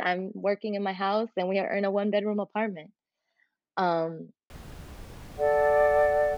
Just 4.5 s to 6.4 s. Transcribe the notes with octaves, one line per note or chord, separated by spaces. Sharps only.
A4 D5 F#5